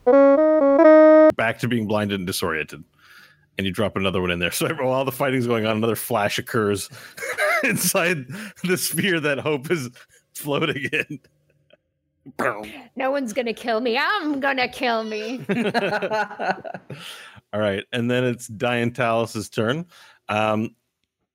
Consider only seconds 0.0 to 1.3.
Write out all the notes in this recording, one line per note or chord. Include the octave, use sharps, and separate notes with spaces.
B3
C#4
D#4
C#4
E4
D#4